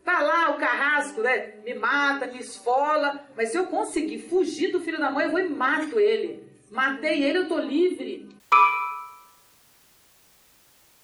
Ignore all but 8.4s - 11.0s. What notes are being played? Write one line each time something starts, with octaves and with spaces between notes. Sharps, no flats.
B5 D6 E6 D7 D#7